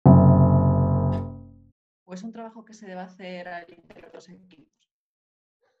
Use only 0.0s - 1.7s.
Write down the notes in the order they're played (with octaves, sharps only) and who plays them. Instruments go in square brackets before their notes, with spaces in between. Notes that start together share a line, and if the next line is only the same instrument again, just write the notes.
[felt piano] F#1 F#2 C3